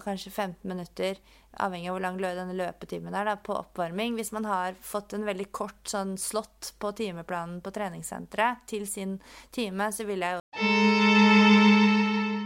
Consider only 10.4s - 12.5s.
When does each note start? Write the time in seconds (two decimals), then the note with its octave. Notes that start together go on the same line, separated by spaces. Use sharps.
10.55 G#3 A4 A#5